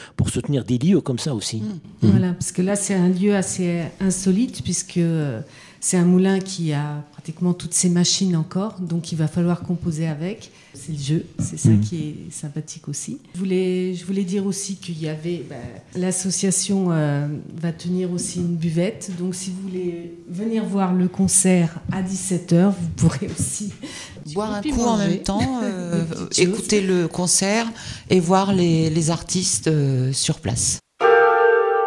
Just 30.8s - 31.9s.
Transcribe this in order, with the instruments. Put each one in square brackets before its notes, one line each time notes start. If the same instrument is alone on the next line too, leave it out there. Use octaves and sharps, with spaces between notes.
[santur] G4 A4 F5 [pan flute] A#4